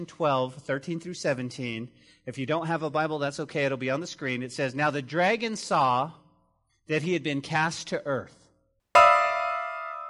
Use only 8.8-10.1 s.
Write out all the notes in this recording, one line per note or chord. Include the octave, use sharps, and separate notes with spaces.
D5 E5 F5 B5 D#6 E6